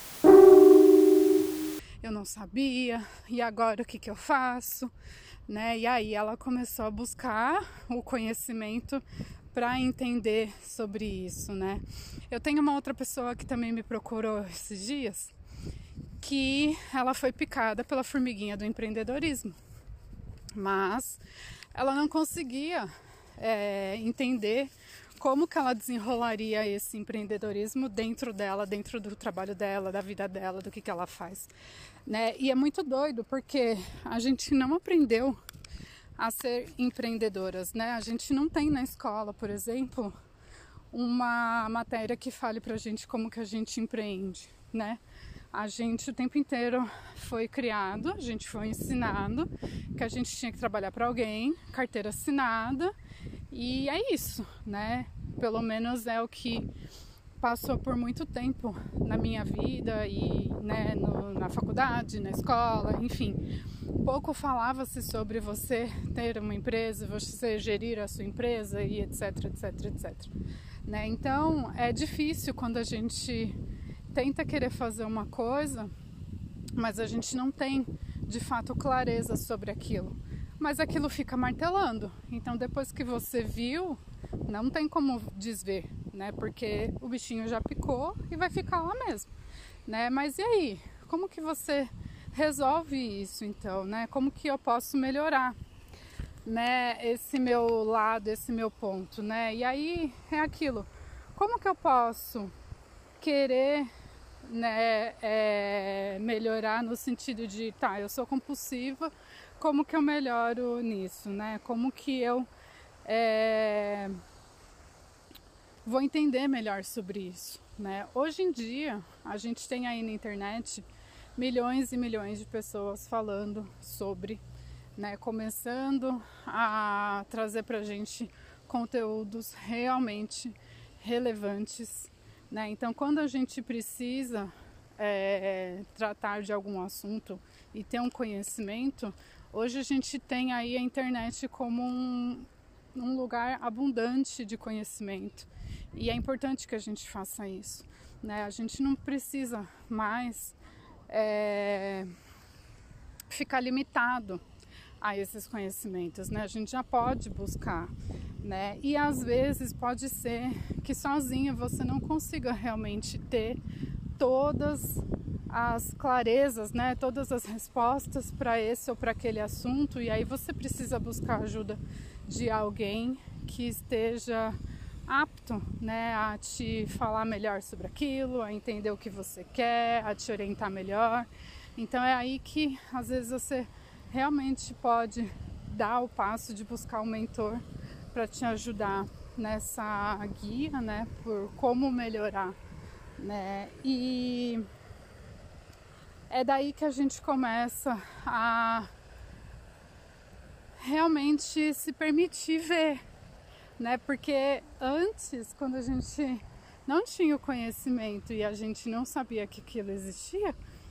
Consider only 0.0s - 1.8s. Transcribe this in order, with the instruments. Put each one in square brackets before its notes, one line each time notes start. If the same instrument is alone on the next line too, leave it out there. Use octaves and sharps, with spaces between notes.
[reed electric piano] D#4 F#4 G4